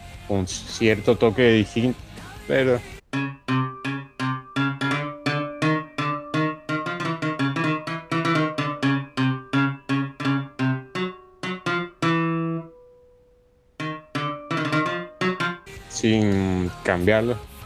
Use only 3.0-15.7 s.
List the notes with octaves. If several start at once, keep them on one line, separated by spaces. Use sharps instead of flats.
C#3
C3
C#3
C3
C#3
C#3
D3
D3
D#3
D3
D#3
D#3
F3
F3
E3
D#3
C#3
E3
D#3
E3
E3
E3
D#3
D3
C#3
C3
C#3
C#3
D3
C#3
C3
F#3
F#3
F3
E3
D#3
D3
E3
D#3
D3
D#3
F3
F#3
F3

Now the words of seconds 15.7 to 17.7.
sin cambiarlo